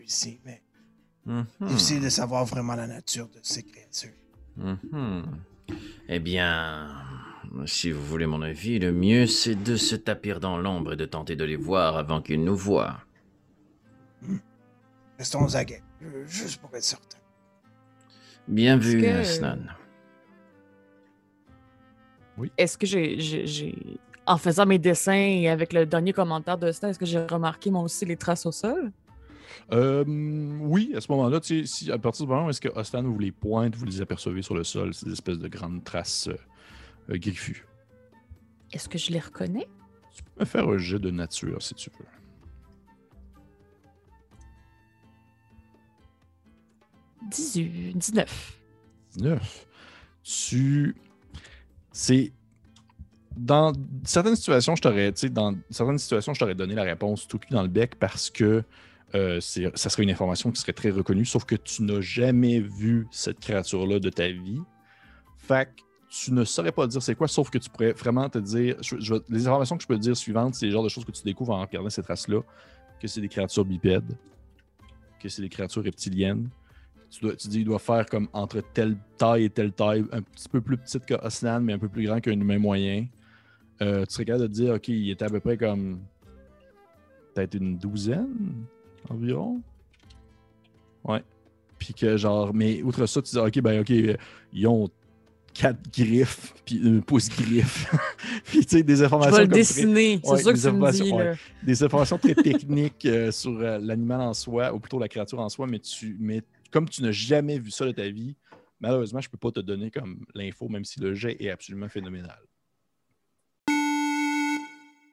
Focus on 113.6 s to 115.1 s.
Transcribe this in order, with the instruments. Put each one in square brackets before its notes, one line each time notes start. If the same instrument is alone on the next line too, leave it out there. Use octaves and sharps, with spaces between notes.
[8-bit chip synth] D4 C#7